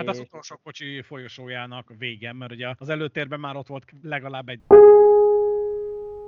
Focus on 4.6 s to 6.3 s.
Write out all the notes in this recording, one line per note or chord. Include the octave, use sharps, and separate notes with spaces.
G#4